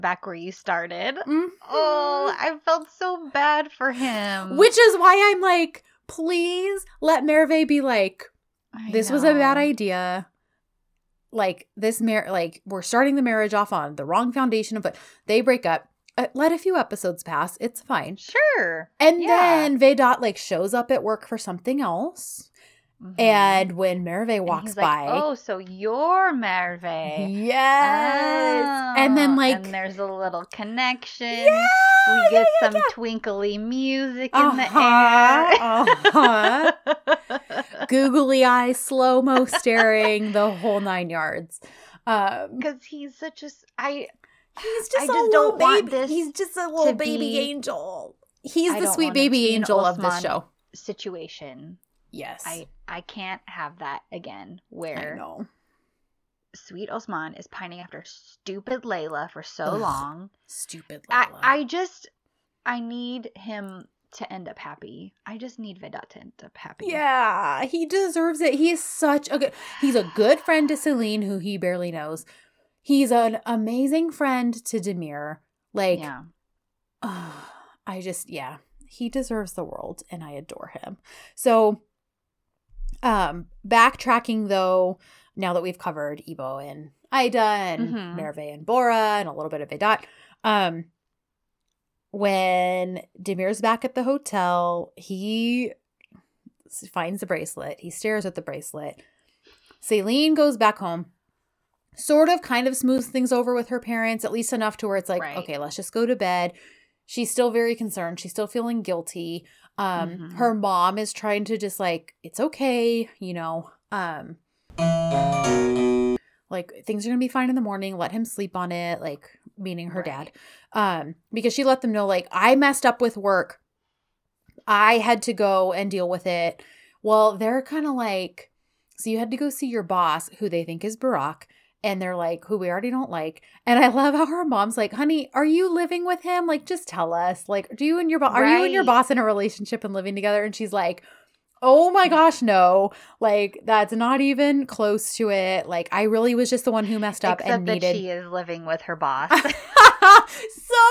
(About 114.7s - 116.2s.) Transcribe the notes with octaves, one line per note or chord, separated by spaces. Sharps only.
E3
C#3
D5
B2 A#4 C#5
B2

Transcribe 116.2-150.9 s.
like things are gonna be fine in the morning. Let him sleep on it, like meaning her dad um because she let them know like i messed up with work i had to go and deal with it well they're kind of like so you had to go see your boss who they think is barack and they're like who we already don't like and i love how her mom's like honey are you living with him like just tell us like do you and your boss are you and your boss in a relationship and living together and she's like Oh my mm. gosh, no. Like that's not even close to it. Like I really was just the one who messed up Except and that needed she is living with her boss, so